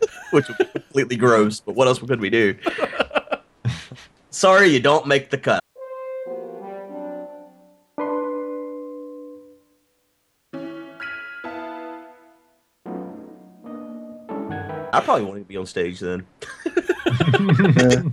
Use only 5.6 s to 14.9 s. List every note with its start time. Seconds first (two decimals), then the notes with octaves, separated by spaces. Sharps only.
5.77 C5
6.26 F3 A#3 B3 F#4 G4
6.61 G3
6.90 F#3 C4 D4
7.98 D4 B4 C6
10.53 E3 C#4
11.00 F6 G#6 B6 D#7 F#7
11.44 B3 E4 F5 A5
12.86 F#3 A3 B3 C#4 D#4 F4
13.20 D#4
13.64 A#3 B3 D4 D#5
14.29 G3 G#3 C#4 D4 E4 A4
14.49 G2 D#3 F#5 G#6
14.69 A#4 B4 E5 G5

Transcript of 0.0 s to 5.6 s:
which would be completely gross. But what else could we do? Sorry, you don't make the cut.